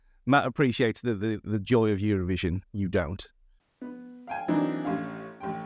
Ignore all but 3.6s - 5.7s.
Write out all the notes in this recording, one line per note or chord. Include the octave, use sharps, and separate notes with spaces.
B3
F5 G5 G#5
E3 F#3 A#3 C4 D4 D#4
A1 C#4 F5
A1 G5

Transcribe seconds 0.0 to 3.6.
Matt appreciates the, the, the joy of Eurovision. You don't.